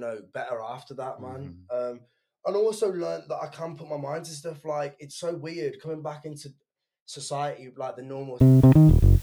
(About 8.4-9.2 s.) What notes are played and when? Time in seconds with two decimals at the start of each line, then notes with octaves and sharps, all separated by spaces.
8.41 C3
8.63 C3
8.75 D#3
8.89 D#1
9.02 F#1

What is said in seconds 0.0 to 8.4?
know, better after that, man. Um, and also learned that I can put my mind to stuff. Like it's so weird coming back into society, like the normal